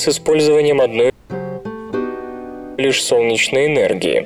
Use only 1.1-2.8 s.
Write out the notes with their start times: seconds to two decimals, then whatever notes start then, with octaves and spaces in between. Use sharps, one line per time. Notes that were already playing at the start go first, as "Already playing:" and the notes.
1.30 C#3 F#3 G4 C5
1.65 A3
1.93 B3 D4 D#4 F#4 G4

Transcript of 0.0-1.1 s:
с использованием одной